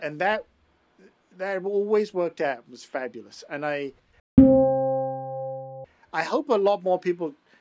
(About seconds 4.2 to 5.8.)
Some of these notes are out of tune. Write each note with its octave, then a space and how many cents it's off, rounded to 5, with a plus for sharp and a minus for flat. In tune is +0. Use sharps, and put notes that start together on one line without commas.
C4 +25